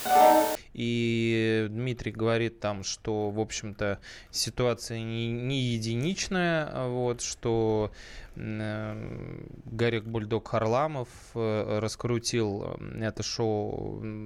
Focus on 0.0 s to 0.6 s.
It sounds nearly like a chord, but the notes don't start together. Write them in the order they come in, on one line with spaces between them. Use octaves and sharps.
F#5 D5 A4 D#4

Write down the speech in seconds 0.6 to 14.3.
и Дмитрий говорит там, что, в общем-то, ситуация не, не единичная, вот, что э, Гарик Бульдог Харламов э, раскрутил это шоу